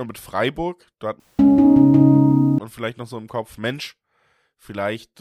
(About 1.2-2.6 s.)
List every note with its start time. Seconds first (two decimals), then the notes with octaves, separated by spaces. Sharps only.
1.39 G#3 C#4
1.58 B3 D#4
1.76 C#3 C#4
1.94 C#3 D#4
2.13 G#3
2.31 B3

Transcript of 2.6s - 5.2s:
man vielleicht noch so im Kopf, Mensch, vielleicht